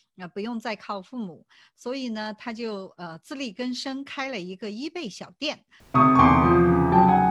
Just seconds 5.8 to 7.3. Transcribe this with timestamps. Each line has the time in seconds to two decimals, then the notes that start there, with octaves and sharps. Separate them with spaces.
5.94 C3 C#6 D#6
6.15 C#6
6.19 E2 C6 D6
6.43 F3
6.67 C#3
6.92 F#3 G5 A5
7.08 F#5 G#5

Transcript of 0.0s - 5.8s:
啊不用再靠父母，所以呢，他就呃自力更生，开了一个伊贝小店。